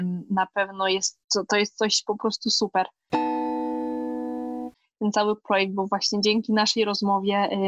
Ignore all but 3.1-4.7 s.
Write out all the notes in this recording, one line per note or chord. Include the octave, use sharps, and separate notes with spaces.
B3 D#4 A5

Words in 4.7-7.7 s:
Ten cały projekt, bo właśnie dzięki naszej rozmowie